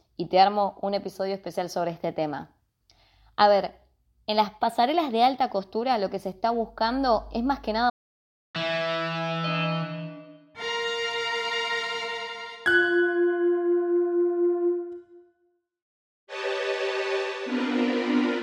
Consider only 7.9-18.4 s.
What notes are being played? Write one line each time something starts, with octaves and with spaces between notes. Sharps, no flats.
E3 E4
D4 D#5
A#4 F5 A#5 C6
F4 F#6 G#6
G4 B4 C#5 D#5 A5
B3 C4 D4 F4 A#4 B4